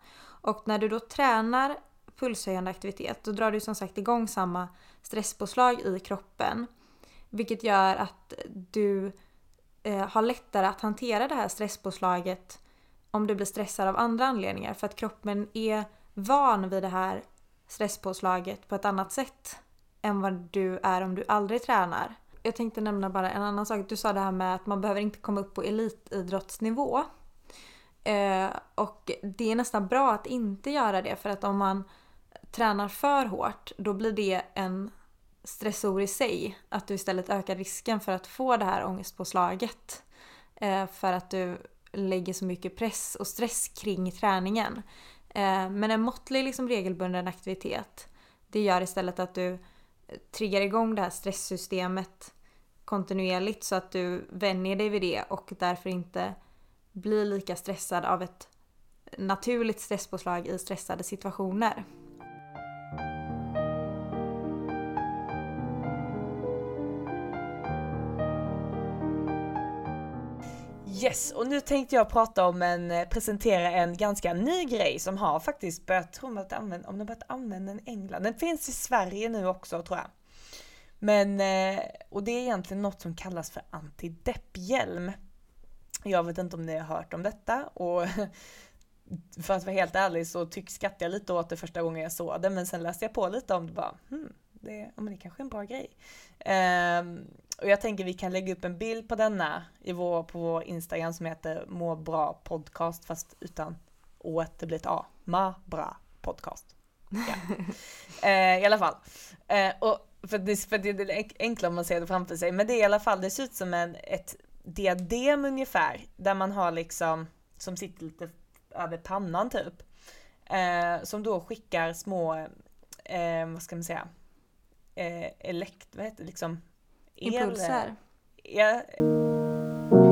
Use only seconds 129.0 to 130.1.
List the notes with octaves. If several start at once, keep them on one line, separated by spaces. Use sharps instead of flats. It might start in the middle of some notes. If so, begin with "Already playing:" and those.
Already playing: D#3 A#3 D#4
C3 F#3 A#3